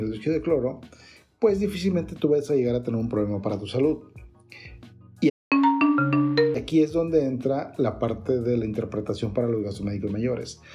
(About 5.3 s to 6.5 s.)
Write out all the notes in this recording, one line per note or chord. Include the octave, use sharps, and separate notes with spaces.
C#4
A#5
D4
C#3
D4
A#4